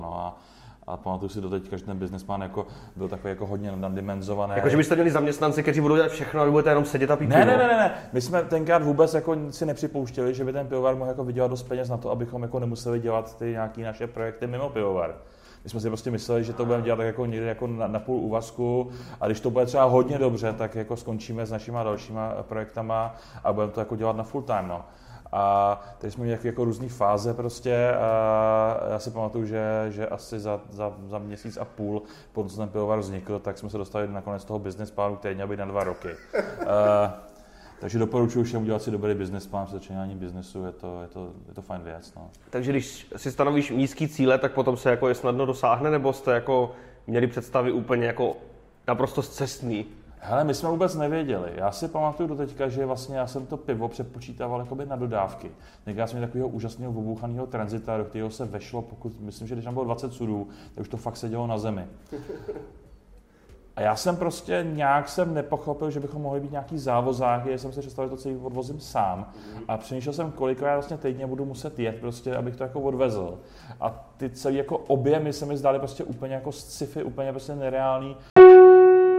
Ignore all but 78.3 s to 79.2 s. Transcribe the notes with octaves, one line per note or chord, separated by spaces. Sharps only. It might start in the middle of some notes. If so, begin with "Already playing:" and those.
F#4